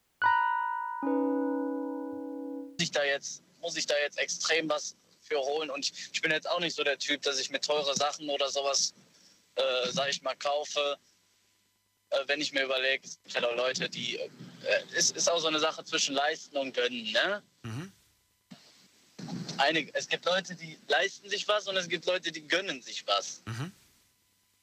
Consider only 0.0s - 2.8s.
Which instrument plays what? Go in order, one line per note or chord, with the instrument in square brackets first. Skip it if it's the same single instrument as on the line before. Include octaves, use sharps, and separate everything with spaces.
[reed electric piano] A#5 B5 F#6
[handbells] C#4 D#4 B4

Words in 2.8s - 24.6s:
ich da jetzt, muss ich da jetzt extrem was für holen? Und ich, ich bin jetzt auch nicht so der Typ, dass ich mir teure Sachen oder sowas, äh, sag ich mal, kaufe, wenn ich mir überlege, es gibt halt auch Leute, die. Äh, es ist auch so eine Sache zwischen leisten und gönnen, ne? Mhm. Einige, es gibt Leute, die leisten sich was und es gibt Leute, die gönnen sich was. Mhm.